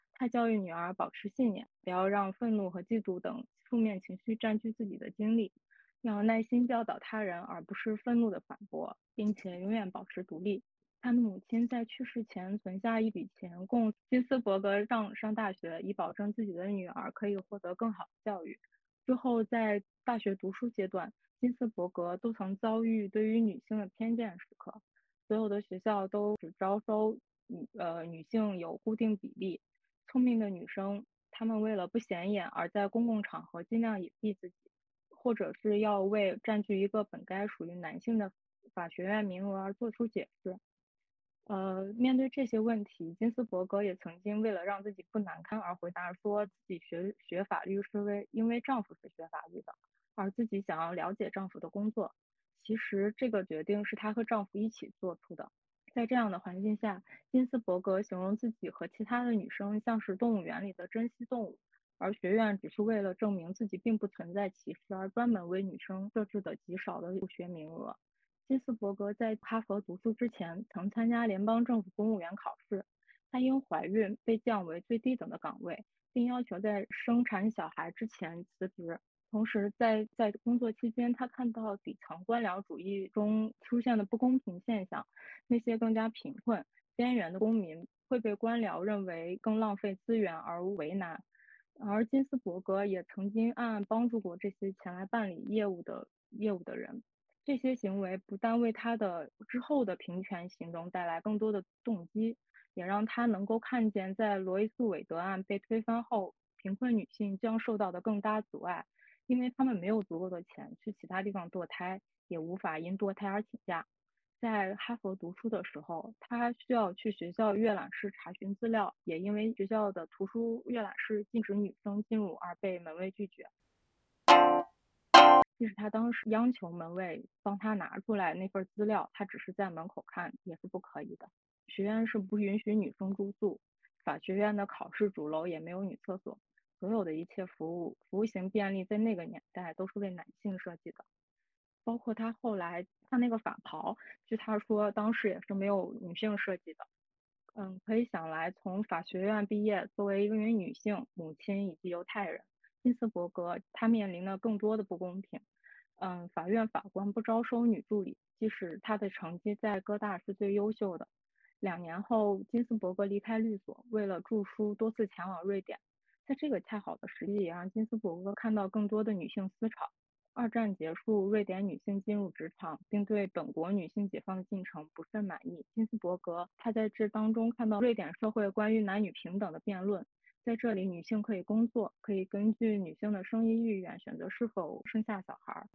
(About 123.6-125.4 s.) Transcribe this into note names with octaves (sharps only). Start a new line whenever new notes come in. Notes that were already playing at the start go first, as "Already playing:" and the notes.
D3 F3 C4
D3 F3 C4 G5 C6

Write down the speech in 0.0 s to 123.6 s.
她教育女儿保持信念，不要让愤怒和嫉妒等负面情绪占据自己的精力，要耐心教导他人，而不是愤怒的反驳，并且永远保持独立。他的母亲在去世前存下一笔钱，供金斯伯格上上大学，以保证自己的女儿可以获得更好的教育。之后在大学读书阶段。金斯伯格都曾遭遇对于女性的偏见时刻，所有的学校都只招收女呃女性有固定比例，聪明的女生，她们为了不显眼而在公共场合尽量隐蔽自己，或者是要为占据一个本该属于男性的法学院名额而做出解释。呃，面对这些问题，金斯伯格也曾经为了让自己不难堪而回答说自己学学法律是为因为丈夫是学法律的。而自己想要了解丈夫的工作，其实这个决定是她和丈夫一起做出的。在这样的环境下，金斯伯格形容自己和其他的女生像是动物园里的珍稀动物，而学院只是为了证明自己并不存在歧视而专门为女生设置的极少的入学名额。金斯伯格在哈佛读书之前曾参加联邦政府公务员考试，他因怀孕被降为最低等的岗位，并要求在生产小孩之前辞职。同时，在在工作期间，他看到底层官僚主义中出现的不公平现象，那些更加贫困、边缘的公民会被官僚认为更浪费资源而为难。而金斯伯格也曾经暗暗帮助过这些前来办理业务的业务的人。这些行为不但为他的之后的平权行动带来更多的动机，也让他能够看见，在罗伊诉韦德案被推翻后，贫困女性将受到的更大阻碍。因为他们没有足够的钱去其他地方堕胎，也无法因堕胎而请假。在哈佛读书的时候，他需要去学校阅览室查询资料，也因为学校的图书阅览室禁止女生进入而被门卫拒绝。